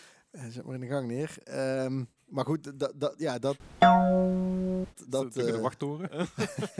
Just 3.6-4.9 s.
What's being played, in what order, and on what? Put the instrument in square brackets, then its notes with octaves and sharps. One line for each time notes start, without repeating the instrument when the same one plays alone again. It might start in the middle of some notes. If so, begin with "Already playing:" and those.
[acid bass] F#3 [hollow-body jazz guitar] F5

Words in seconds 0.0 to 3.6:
Eh, Zet maar in de gang neer. Ehm, maar goed, dat, dat, ja, dat...